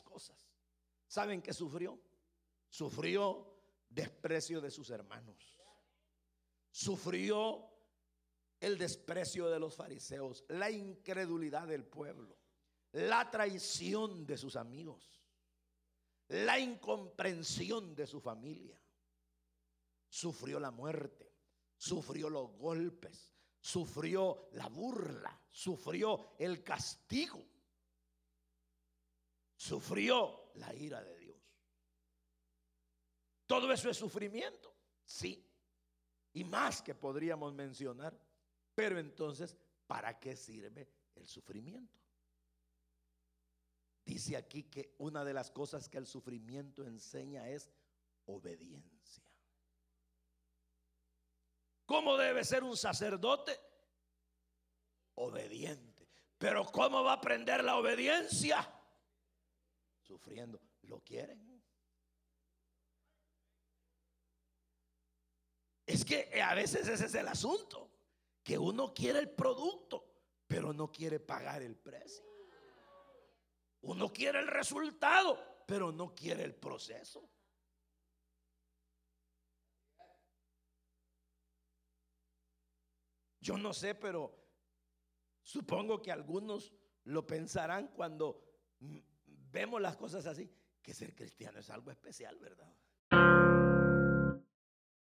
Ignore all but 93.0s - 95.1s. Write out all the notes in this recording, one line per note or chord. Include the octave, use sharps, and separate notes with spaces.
C#2 F3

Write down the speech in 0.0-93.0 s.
cosas. ¿Saben qué sufrió? Sufrió desprecio de sus hermanos sufrió el desprecio de los fariseos, la incredulidad del pueblo, la traición de sus amigos, la incomprensión de su familia. Sufrió la muerte, sufrió los golpes, sufrió la burla, sufrió el castigo, sufrió la ira de Dios. Todo eso es sufrimiento, sí y más que podríamos mencionar. Pero entonces, ¿para qué sirve el sufrimiento? Dice aquí que una de las cosas que el sufrimiento enseña es obediencia. ¿Cómo debe ser un sacerdote? Obediente. Pero ¿cómo va a aprender la obediencia? Sufriendo. ¿Lo quieren? Es que a veces ese es el asunto, que uno quiere el producto, pero no quiere pagar el precio. Uno quiere el resultado, pero no quiere el proceso. Yo no sé, pero supongo que algunos lo pensarán cuando vemos las cosas así, que ser cristiano es algo especial, ¿verdad?